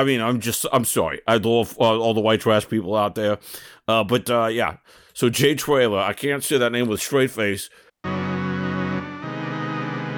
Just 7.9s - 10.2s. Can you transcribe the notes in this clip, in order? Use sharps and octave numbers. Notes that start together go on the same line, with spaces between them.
F#2 C#3 F#3 B3 D#4
D4
D#4
D#4
D#4
D4
C3 D#3 G#3 B3 D#4
D4
D#4
D4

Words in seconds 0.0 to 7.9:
mean, I'm just I'm sorry. I love uh, all the white trash people out there, uh, but uh, yeah. So Jay Traylor, I can't say that name with straight face.